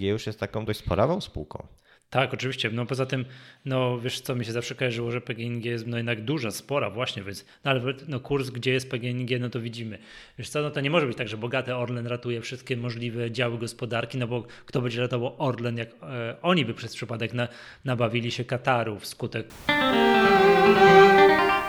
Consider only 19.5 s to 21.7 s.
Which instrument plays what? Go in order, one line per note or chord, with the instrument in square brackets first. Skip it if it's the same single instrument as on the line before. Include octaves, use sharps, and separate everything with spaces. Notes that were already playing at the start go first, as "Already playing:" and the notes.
[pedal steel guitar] D4
C4
[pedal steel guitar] A#3 [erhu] G4
[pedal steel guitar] A3
G3
F3
A3
[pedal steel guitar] G3 [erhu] G4
[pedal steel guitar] F3
G3
D4
D#4
F4
G4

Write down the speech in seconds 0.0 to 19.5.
już jest taką dość sporawą spółką. Tak, oczywiście. No poza tym, no wiesz co, mi się zawsze kojarzyło, że PGNiG jest no jednak duża, spora właśnie, więc no, ale no, kurs, gdzie jest PGNiG, no to widzimy. Wiesz co, no to nie może być tak, że bogaty Orlen ratuje wszystkie możliwe działy gospodarki, no bo kto będzie ratował Orlen, jak e, oni by przez przypadek na, nabawili się Kataru wskutek